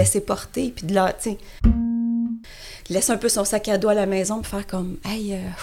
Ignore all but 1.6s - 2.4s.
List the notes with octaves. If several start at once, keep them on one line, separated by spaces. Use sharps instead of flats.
A#3